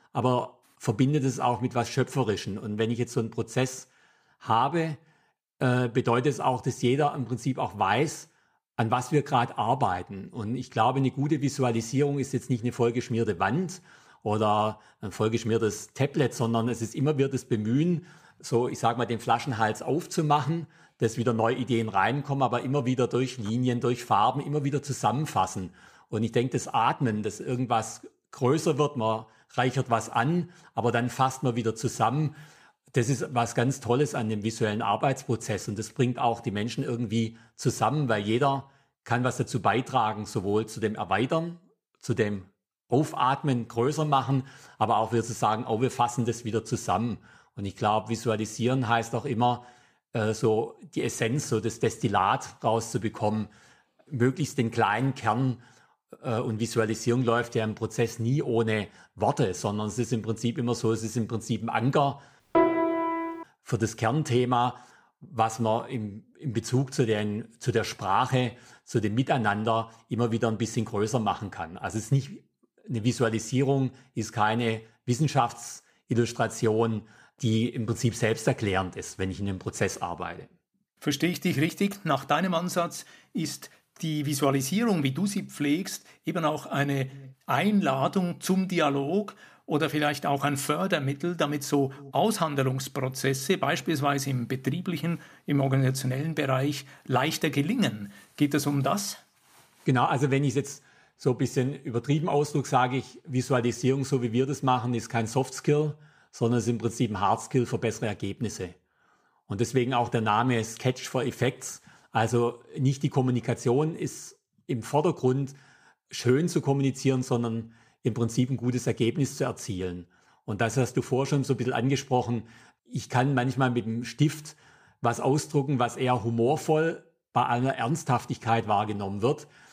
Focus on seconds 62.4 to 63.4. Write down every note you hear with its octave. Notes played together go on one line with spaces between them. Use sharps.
E4 F#4